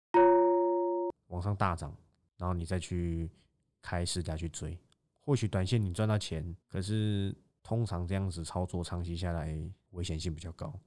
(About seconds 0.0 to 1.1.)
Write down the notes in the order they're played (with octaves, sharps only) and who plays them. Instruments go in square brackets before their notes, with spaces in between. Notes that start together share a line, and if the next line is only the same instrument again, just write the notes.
[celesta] F4 C#5 A#5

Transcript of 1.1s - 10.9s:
往上大涨，然后你再去开市价去追，或许短线你赚到钱，可是通常这样子操作长期下来危险性比较高。